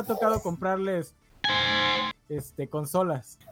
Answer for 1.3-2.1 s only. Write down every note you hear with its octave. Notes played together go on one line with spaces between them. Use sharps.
C5 G#5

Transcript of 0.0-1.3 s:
tocado comprarles